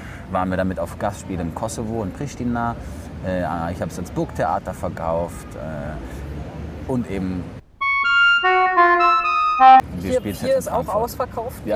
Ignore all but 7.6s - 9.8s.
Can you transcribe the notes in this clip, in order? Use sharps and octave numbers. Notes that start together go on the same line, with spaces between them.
C#6
F6
F#4
F4
E6
D#6
C4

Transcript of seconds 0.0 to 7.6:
waren wir damit auf Gastspiel im Kosovo und Pristina. Äh, ich habe es ans Burgtheater verkauft. Äh, und eben,